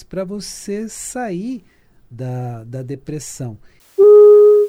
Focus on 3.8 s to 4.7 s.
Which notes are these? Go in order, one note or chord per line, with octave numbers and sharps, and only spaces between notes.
G4
G#4